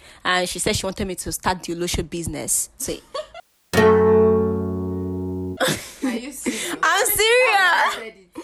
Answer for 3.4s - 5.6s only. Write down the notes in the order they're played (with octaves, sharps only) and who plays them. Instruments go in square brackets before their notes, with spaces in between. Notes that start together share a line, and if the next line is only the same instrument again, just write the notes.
[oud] F#2 A3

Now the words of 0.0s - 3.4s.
and she said she wanted me to start the Olosho business. So